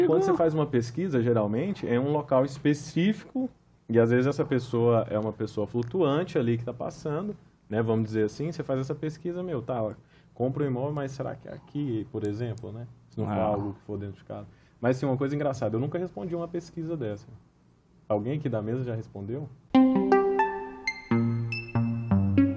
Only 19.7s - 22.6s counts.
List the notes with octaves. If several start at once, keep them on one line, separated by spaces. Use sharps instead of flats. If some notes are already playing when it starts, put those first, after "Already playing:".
C4
G3
G4
A5
C7
A#2
E7
A#2
G2
C#4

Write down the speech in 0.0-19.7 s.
e quando você faz uma pesquisa, geralmente, é um local específico, e às vezes essa pessoa é uma pessoa flutuante ali que está passando, né? Vamos dizer assim, você faz essa pesquisa, meu, tá, ó, compra um imóvel, mas será que é aqui, por exemplo, né? Se não for Ah. algo que for dentro de casa. Mas sim, uma coisa engraçada, eu nunca respondi uma pesquisa dessa. Alguém aqui da mesa já respondeu?